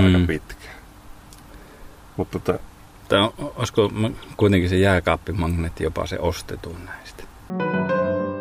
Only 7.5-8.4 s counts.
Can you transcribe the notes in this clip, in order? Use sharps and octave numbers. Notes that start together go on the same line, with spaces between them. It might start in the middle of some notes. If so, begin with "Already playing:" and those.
Already playing: F#3
D#3 B4
F#2 B4
G2 C5
G2
G3